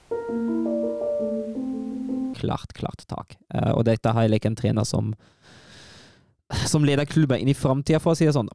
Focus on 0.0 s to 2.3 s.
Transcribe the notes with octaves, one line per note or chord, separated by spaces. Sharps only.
A#4
A#3
E4
D5
A#4
D5
A3
A3
C4
A3
C4
C4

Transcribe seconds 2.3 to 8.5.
klart, klart tak. og dette er heller ikke en trener som som leder klubben inn i framtida, for å si det sånn.